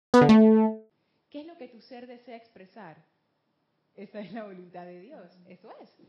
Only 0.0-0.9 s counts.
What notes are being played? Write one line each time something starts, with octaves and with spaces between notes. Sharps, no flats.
B3
D3
A3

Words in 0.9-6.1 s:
¿Qué es lo que tu ser desea expresar? Esa es la voluntad de Dios, eso es.